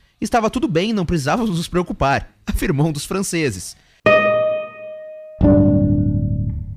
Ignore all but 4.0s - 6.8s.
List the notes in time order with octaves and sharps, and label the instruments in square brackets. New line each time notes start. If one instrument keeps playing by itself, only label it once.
[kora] D#5
[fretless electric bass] D1 G2 D4